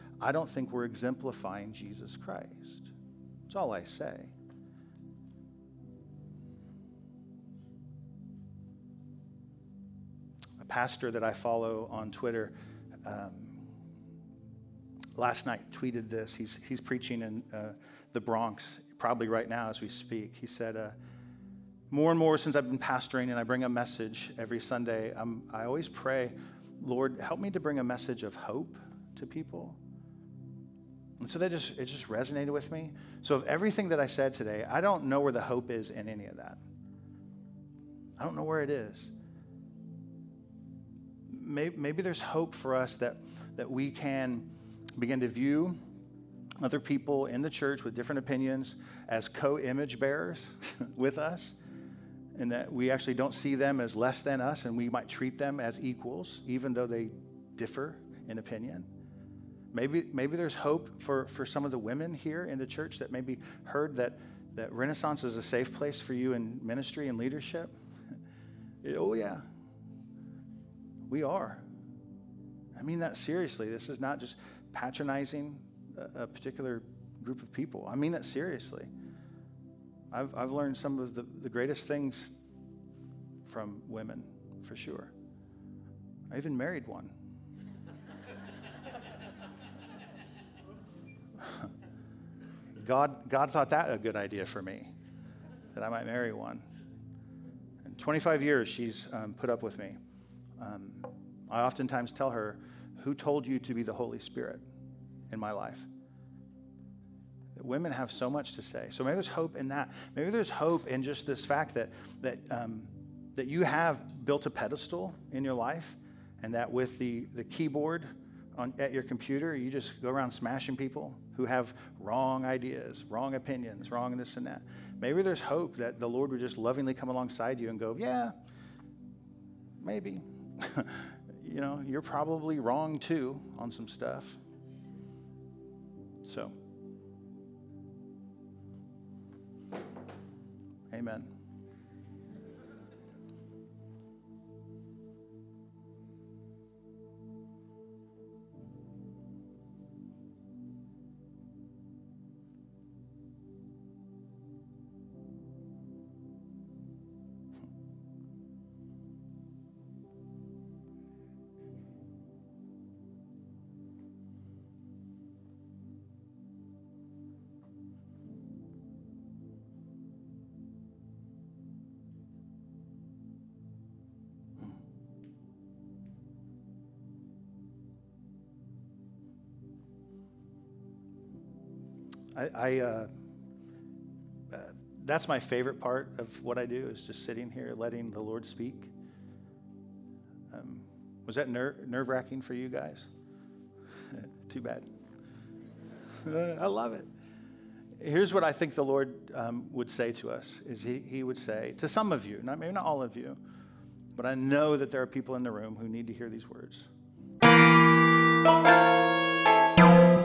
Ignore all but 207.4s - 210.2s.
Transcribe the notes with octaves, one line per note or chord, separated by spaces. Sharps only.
E3 A#3 G4
E5 B5
F3 A#4 C#5 F5
C3 A4 G#5
F3 B3 E4